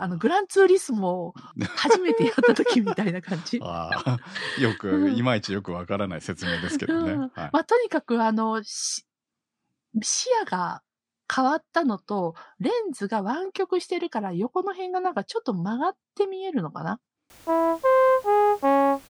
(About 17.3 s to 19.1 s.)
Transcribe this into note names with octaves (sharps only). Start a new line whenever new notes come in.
E4
C5
G#4
C#4